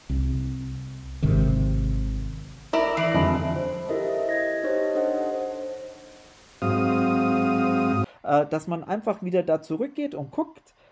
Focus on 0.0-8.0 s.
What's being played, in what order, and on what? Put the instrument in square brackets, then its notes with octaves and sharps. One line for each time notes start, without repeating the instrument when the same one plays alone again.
[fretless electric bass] C2
G#1 G#2 C3 D#3
[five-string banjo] E4 E5 [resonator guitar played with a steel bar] A#4 D5
[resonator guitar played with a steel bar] E3 [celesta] C7 D7 F#7
[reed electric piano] F2 D3 G3 [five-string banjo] G#3 [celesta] E5 A5 B5
[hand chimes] C5
E4 G4 A4 A#4 D#5 E5
D#5 G#6 A#6
D#4 G4 C5 C#5 D#5
D4 A4 C5 D#5 F#5
[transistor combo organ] G#2 F#3 C4 F5 D#6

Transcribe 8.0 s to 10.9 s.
äh, dass man einfach wieder da zurückgeht und guckt